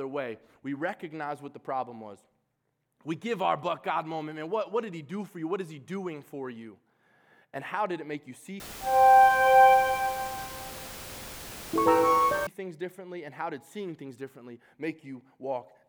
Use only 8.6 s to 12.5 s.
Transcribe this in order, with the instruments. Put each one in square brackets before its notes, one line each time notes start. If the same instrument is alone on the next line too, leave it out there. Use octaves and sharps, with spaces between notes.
[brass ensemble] C5 G5
[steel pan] E4 A4 C#6
[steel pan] B4 A#5 E6 [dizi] G5
[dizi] C#6
[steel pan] D5 [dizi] G6